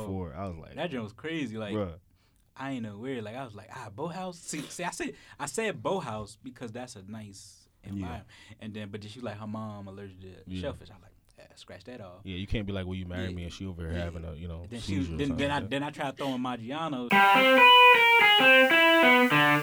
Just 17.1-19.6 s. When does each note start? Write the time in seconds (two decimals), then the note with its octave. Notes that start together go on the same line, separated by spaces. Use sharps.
17.12 G3
17.35 C4
17.58 B4
17.95 A#4
18.21 G#4
18.40 C4
18.71 E4
19.03 B3
19.31 D3